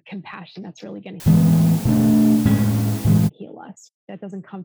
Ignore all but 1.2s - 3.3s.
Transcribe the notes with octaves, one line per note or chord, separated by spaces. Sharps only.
A2 E3 G#3 B3
B2 A3 D4
A2 G#3 C#4
A2 E3 G#3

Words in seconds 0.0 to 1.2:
compassion that's really going